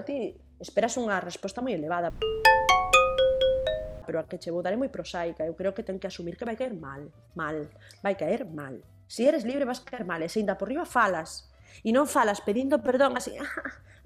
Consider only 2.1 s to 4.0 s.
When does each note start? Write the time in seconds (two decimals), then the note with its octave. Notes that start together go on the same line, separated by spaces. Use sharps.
2.22 A4
2.45 C5 A5 A6
2.69 F#5 C#6 C#7
2.93 C5 D#6 D#7
3.18 C5
3.41 C5
3.67 D#5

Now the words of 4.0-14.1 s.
pero a que che vou dar é moi prosaica. Eu creo que ten que asumir que vai caer mal, mal, vai caer mal. Se si eres libre vas caer mal, e se ainda por riba falas, e non falas pedindo perdón así,